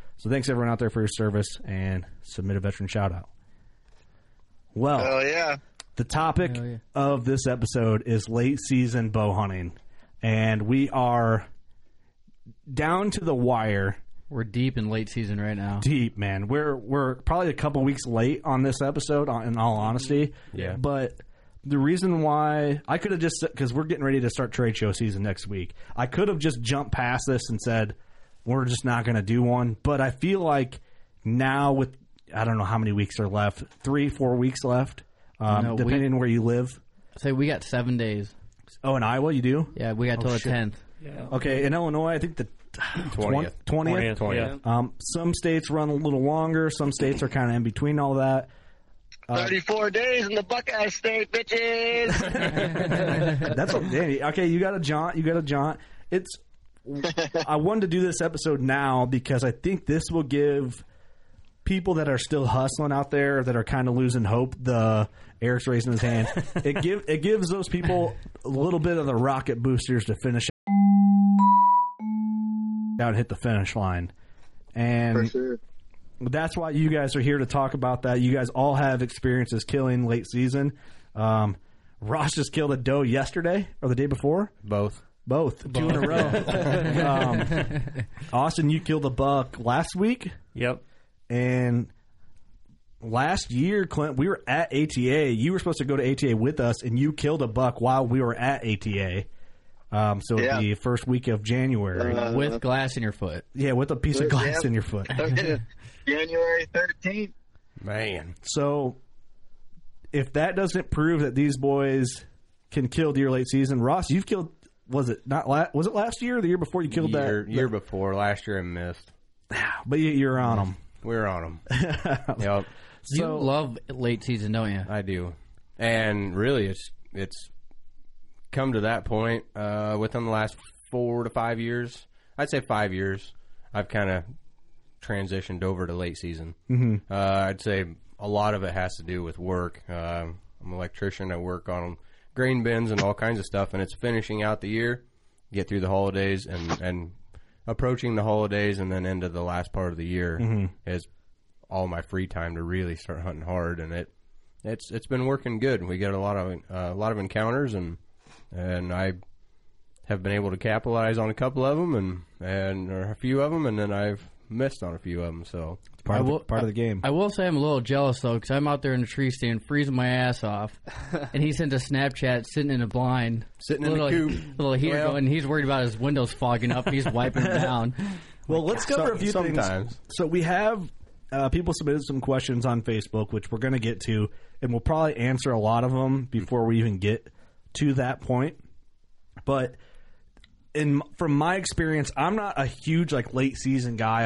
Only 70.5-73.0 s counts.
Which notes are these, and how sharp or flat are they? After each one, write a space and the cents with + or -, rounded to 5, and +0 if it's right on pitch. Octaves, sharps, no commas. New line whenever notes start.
G3 +30
B5 -10
A3 -30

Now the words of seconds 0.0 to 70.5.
so thanks everyone out there for your service and submit a veteran shout out. Well, Hell yeah. The topic yeah. of this episode is late season bow hunting, and we are down to the wire We're deep in late season right now. deep, man. We're we're probably a couple weeks late on this episode. Uh, in all honesty, Yeah. But the reason why I could have just because we're getting ready to start trade show season next week, I could have just jumped past this and said we're just not going to do one. But I feel like now with I don't know how many weeks are left, three, four weeks left, um, No, we- depending on where you live. Say we got seven days. Oh, in Iowa, you do? Yeah, we got Oh, till the shit. tenth. Okay, in Illinois, I think the 20th. twentieth. 20th. Um, some states run a little longer. Some states are kind of in between all that. 34 days in the Buckeye State, bitches. That's what, Danny. Okay, you got a jaunt. You got a jaunt. It's. I wanted to do this episode now because I think this will give people that are still hustling out there that are kind of losing hope. The Eric's raising his hand. it give it gives those people a little bit of the rocket boosters to finish